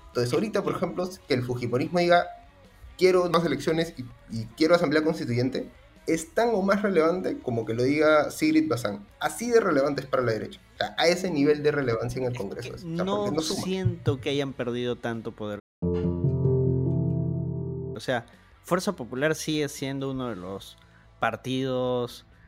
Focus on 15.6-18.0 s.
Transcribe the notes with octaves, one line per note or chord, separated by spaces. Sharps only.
F2 A4
F2
C3
C3 G4
F2
E3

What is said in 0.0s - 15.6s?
Entonces ahorita, por ejemplo, que el fujimorismo diga, quiero más elecciones y, y quiero asamblea constituyente, es tan o más relevante como que lo diga Sigrid Bazán. Así de relevante es para la derecha. O sea, a ese nivel de relevancia en el Congreso. O sea, no, no siento que hayan perdido tanto poder.